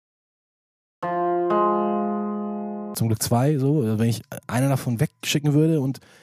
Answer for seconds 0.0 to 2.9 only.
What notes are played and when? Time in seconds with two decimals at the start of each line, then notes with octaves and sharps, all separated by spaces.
1.02 F3
1.50 G#3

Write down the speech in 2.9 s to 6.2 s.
zum Glück zwei, so, also wenn ich eine davon wegschicken würde und